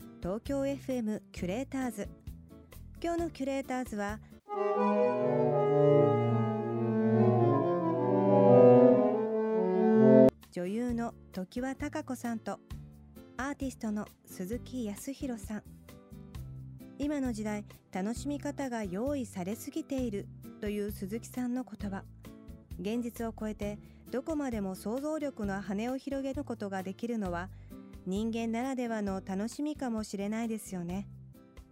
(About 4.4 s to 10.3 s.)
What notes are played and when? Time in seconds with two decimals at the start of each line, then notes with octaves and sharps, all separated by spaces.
4.48 G#4
4.54 G#3 G4
4.76 G#3 B4
4.98 B2 B4
5.20 D3 A4
5.41 D3
5.51 G#4
5.62 D3
5.85 A#2
6.06 A#2
6.27 A3
6.49 A#2
6.71 A3
6.92 A#2
7.13 G#3 F#4
7.35 C#3 F4
7.49 E4
7.57 F3 F4
7.79 B2 E4
7.95 D4
8.01 G3
8.11 D4
8.22 B2
8.28 C#4
8.43 C3 B3
8.64 C3
8.86 G#3
9.08 A3
9.30 A3
9.52 F#3
9.73 A3
9.95 C3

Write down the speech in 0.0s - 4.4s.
東京 FM キュレーターズ。今日のキュレーターズは